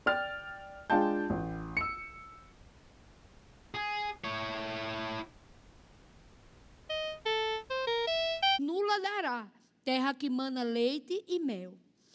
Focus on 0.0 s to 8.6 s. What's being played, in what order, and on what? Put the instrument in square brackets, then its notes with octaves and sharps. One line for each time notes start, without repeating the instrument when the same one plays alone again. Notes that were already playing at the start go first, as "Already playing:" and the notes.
[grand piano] D5 G5 F6 A6
G#3 D4 F4 G5 A5 G6
A1
E6 C#7
[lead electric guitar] G#4
E4 C#5
[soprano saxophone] D#5
A4
C5
A#4
E5
G5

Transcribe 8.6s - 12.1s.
nula dará, terra que mana leite e mel.